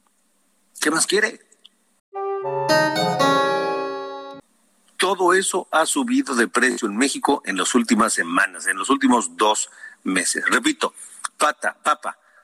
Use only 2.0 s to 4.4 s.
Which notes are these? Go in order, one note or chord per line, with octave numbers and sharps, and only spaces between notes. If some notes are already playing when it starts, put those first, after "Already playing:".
G4
C#3 A5
D#4
F2 C#3 F3 F#5
C2 C#4 G4 G#5